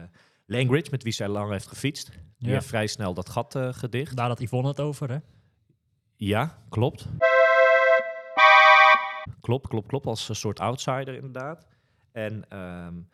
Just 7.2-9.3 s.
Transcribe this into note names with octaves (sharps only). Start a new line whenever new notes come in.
C5 E5
D#5 G5 B5 C#6 D6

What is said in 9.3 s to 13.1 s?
Klopt, klopt, klopt. Als een soort outsider inderdaad. En ehm,